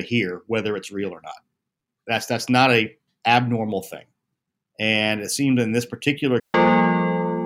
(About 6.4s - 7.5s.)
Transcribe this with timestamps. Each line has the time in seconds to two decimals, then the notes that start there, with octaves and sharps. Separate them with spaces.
6.54 F3 G3 A#3 F4 A4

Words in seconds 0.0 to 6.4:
to hear, whether it's real or not. That's that's not a abnormal thing. And it seemed in this particular